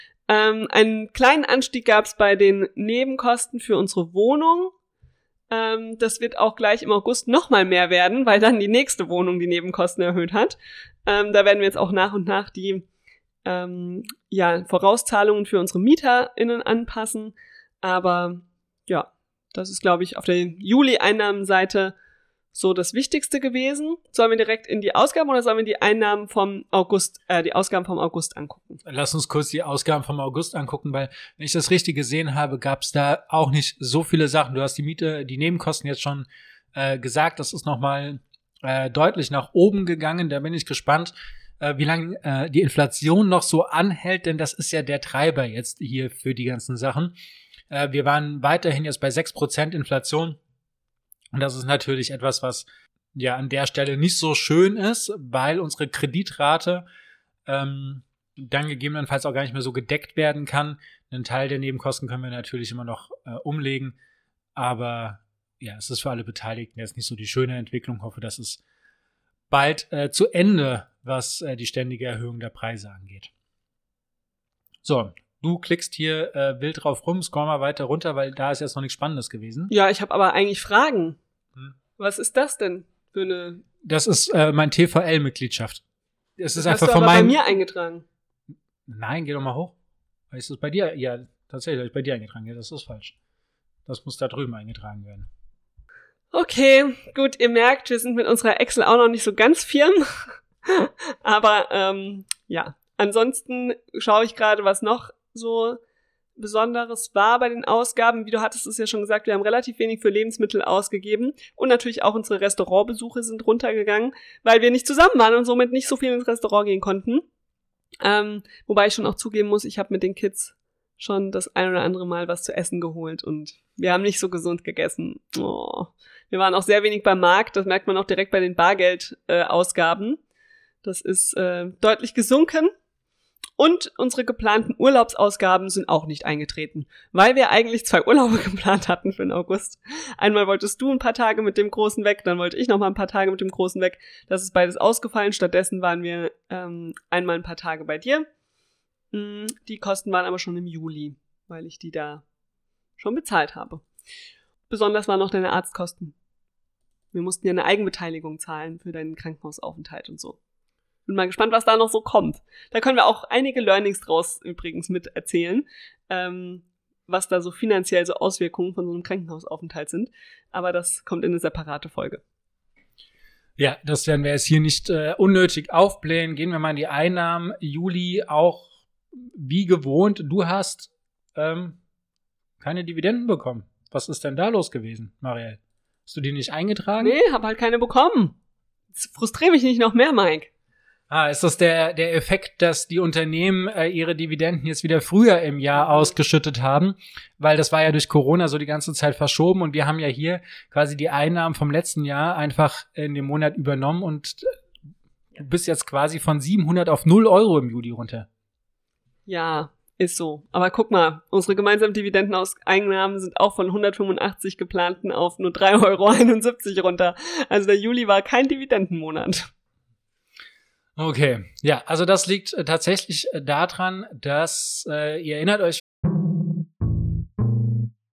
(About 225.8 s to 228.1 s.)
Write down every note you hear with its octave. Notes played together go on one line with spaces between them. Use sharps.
D#3 E3 F#3 G3
E1 A1 A2
A#2 G#3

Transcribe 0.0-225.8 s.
Ähm, einen kleinen Anstieg gab es bei den Nebenkosten für unsere Wohnung. Ähm, das wird auch gleich im August nochmal mehr werden, weil dann die nächste Wohnung die Nebenkosten erhöht hat. Ähm, da werden wir jetzt auch nach und nach die ähm, ja, Vorauszahlungen für unsere MieterInnen anpassen. Aber ja, das ist, glaube ich, auf der Juli-Einnahmenseite so das Wichtigste gewesen. Sollen wir direkt in die Ausgaben oder sollen wir die Einnahmen vom August, äh, die Ausgaben vom August angucken? Lass uns kurz die Ausgaben vom August angucken, weil wenn ich das richtig gesehen habe, gab es da auch nicht so viele Sachen. Du hast die Miete, die Nebenkosten jetzt schon äh, gesagt, das ist nochmal äh, deutlich nach oben gegangen. Da bin ich gespannt, äh, wie lange äh, die Inflation noch so anhält, denn das ist ja der Treiber jetzt hier für die ganzen Sachen. Äh, wir waren weiterhin jetzt bei sechs Prozent Inflation und das ist natürlich etwas, was ja an der Stelle nicht so schön ist, weil unsere Kreditrate ähm, dann gegebenenfalls auch gar nicht mehr so gedeckt werden kann. Einen Teil der Nebenkosten können wir natürlich immer noch äh, umlegen, aber ja, es ist für alle Beteiligten jetzt nicht so die schöne Entwicklung. Ich hoffe, dass es bald äh, zu Ende, was äh, die ständige Erhöhung der Preise angeht. So, Du klickst hier äh, wild drauf rum, scroll mal weiter runter, weil da ist jetzt noch nichts Spannendes gewesen. Ja, ich habe aber eigentlich Fragen. Hm. Was ist das denn für eine? Das ist äh, mein TVL-Mitgliedschaft. Es ist einfach hast von meinem. bei mir eingetragen. Nein, geh doch mal hoch. Ist es bei dir? Ja, tatsächlich, ist bei dir eingetragen. Ja, das ist falsch. Das muss da drüben eingetragen werden. Okay, gut, ihr merkt, wir sind mit unserer Excel auch noch nicht so ganz firm. Aber ähm, ja, ansonsten schaue ich gerade, was noch so Besonderes war bei den Ausgaben. Wie du hattest es ja schon gesagt, wir haben relativ wenig für Lebensmittel ausgegeben und natürlich auch unsere Restaurantbesuche sind runtergegangen, weil wir nicht zusammen waren und somit nicht so viel ins Restaurant gehen konnten. Ähm, wobei ich schon auch zugeben muss, ich habe mit den Kids schon das ein oder andere Mal was zu essen geholt und wir haben nicht so gesund gegessen. Oh. Wir waren auch sehr wenig beim Markt, das merkt man auch direkt bei den Bargeldausgaben. Äh, Das ist äh, deutlich gesunken. Und unsere geplanten Urlaubsausgaben sind auch nicht eingetreten, weil wir eigentlich zwei Urlaube geplant hatten für den August. Einmal wolltest du ein paar Tage mit dem Großen weg, dann wollte ich noch mal ein paar Tage mit dem Großen weg. Das ist beides ausgefallen. Stattdessen waren wir ähm, einmal ein paar Tage bei dir. Mm, die Kosten waren aber schon im Juli, weil ich die da schon bezahlt habe. Besonders waren noch deine Arztkosten. Wir mussten ja eine Eigenbeteiligung zahlen für deinen Krankenhausaufenthalt und so. Bin mal gespannt, was da noch so kommt. Da können wir auch einige Learnings draus übrigens mit erzählen, ähm, was da so finanziell so Auswirkungen von so einem Krankenhausaufenthalt sind. Aber das kommt in eine separate Folge. Ja, das werden wir jetzt hier nicht äh, unnötig aufblähen. Gehen wir mal in die Einnahmen. Juli auch wie gewohnt. Du hast ähm, keine Dividenden bekommen. Was ist denn da los gewesen, Marielle? Hast du die nicht eingetragen? Nee, hab halt keine bekommen. frustriere mich nicht noch mehr, Mike. Ah, ist das der, der Effekt, dass die Unternehmen äh, ihre Dividenden jetzt wieder früher im Jahr ausgeschüttet haben? Weil das war ja durch Corona so die ganze Zeit verschoben und wir haben ja hier quasi die Einnahmen vom letzten Jahr einfach in dem Monat übernommen und du bist jetzt quasi von 700 auf 0 Euro im Juli runter. Ja, ist so. Aber guck mal, unsere gemeinsamen Dividendeneinnahmen sind auch von 185 geplanten auf nur 3,71 Euro runter. Also der Juli war kein Dividendenmonat. Okay, ja, also das liegt äh, tatsächlich äh, daran, dass äh, ihr erinnert euch